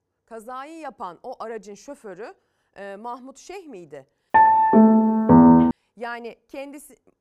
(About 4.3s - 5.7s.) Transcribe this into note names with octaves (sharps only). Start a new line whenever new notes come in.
A5
A3
E2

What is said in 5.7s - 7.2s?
Yani kendisi